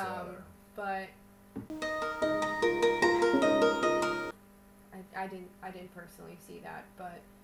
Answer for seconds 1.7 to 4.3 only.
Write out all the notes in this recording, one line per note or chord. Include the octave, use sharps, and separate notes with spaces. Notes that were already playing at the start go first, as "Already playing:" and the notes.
Already playing: D#4
D#5
A#4
D#4 D#5
A#5
F4 A#4
A#4
F4 A#5
A#4
C#4
D#4 D#5
A#4
F4 D#5
A#4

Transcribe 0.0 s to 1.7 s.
Um, but